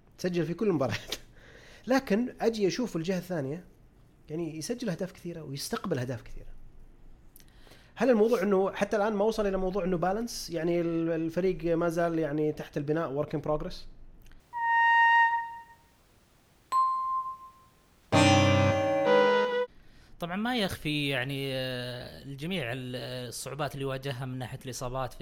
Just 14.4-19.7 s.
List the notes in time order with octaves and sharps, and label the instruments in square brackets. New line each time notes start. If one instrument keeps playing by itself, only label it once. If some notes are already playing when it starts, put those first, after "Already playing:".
[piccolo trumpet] A#5
[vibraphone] C6
[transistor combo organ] G2 C3 [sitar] D#3 D4 [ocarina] C#5
[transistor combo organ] G#3 A#4 [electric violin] B4